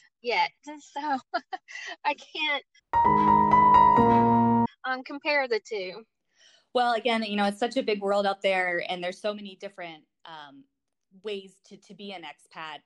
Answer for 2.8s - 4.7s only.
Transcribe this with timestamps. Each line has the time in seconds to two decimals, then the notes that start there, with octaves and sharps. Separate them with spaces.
2.93 A#5
3.05 D#3 G#3 B5
3.28 A#5
3.51 B5
3.74 A#5
3.97 A#2 A#3 A#5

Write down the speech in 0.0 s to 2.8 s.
yet. So I can't